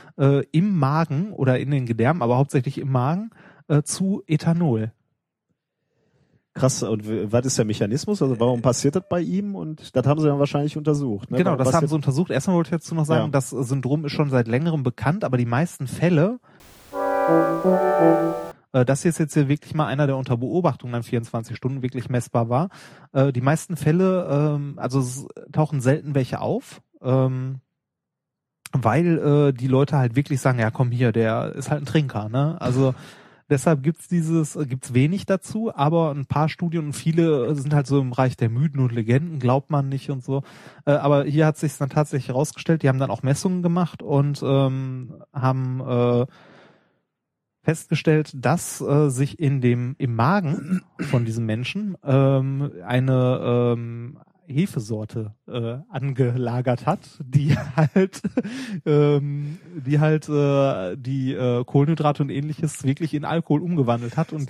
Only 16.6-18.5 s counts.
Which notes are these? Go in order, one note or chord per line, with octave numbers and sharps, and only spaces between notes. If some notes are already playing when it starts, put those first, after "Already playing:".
C#4 G4 B4 D5
E3
F#3 F#4 A4 D5 G5
E3